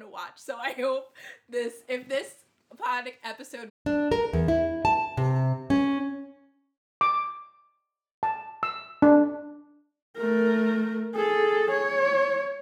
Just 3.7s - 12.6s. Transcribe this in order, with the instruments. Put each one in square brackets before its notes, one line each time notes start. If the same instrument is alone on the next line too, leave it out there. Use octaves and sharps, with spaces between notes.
[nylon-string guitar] D4
A#4
E2
E4
A5
C3
C#4
[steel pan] D6
A5
E6
D4
[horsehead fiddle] A3 A#4
G#4 A4
C#5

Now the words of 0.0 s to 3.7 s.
to watch. So I hope this if this pod episode